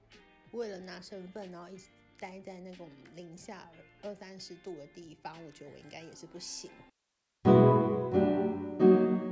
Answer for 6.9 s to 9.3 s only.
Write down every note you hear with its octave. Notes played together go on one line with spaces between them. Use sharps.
B2 G#3 B3 E4
F#3 A3 D4 G4
F#3 A#3 D#4 F#4